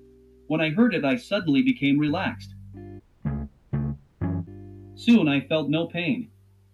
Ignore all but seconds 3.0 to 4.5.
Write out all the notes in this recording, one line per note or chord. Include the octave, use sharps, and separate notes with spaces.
C#2 C#3 A3
C#2 C#3 A3
F#2 E3 C#4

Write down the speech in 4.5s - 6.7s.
Soon I felt no pain.